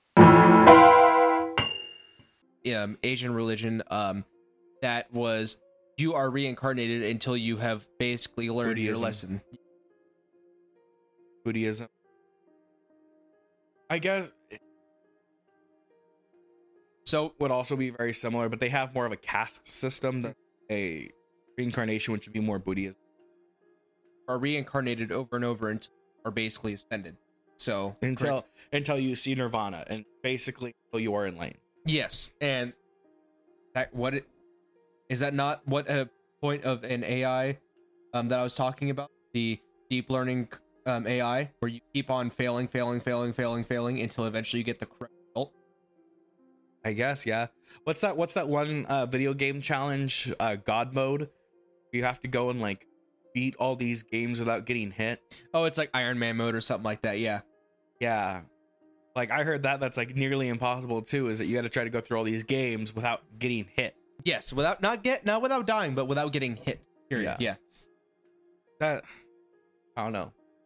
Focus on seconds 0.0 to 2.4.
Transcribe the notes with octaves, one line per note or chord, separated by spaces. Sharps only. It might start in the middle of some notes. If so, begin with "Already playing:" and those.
F2 A2 E3
E4 B4 F5 G5 C6
F7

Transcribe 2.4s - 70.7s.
um asian religion um that was you are reincarnated until you have basically learned your lesson Buddhism. I guess so would also be very similar, but they have more of a caste system than a reincarnation, which would be more Buddhism. are reincarnated over and over and are basically ascended so Until until you see Nirvana, and basically until you are enlightened. yes and that what it is that not what a point of an ai um that i was talking about the deep learning um ai where you keep on failing failing failing failing failing until eventually you get the correct result I guess, yeah. What's that? What's that one uh, video game challenge? Uh, God mode. You have to go and like beat all these games without getting hit. oh it's like iron man mode or something like that yeah Yeah, like I heard that that's like nearly impossible too. Is that you got to try to go through all these games without getting hit. Yes, without not get not without dying, but without getting hit. Period. Yeah. Yeah. That I don't know.